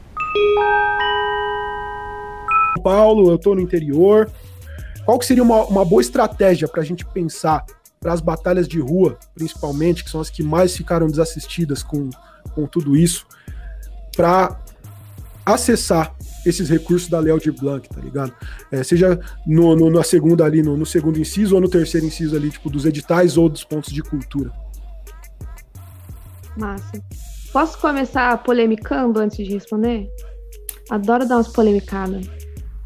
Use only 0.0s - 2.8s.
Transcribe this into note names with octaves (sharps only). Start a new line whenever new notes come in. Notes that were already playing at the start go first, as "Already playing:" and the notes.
D#6 E7
G#4
G#5 A#5 G6
B5 A#6 F#7
E6 D#7